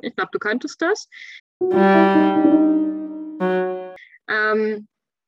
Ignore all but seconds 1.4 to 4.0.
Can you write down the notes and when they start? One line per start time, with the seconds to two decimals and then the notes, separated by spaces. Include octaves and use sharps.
1.61 F#4
1.73 G3 F4
1.94 E4
2.15 D#4
2.35 D#4
2.44 D4
2.51 D#4
3.41 F#3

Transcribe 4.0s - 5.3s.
Ähm,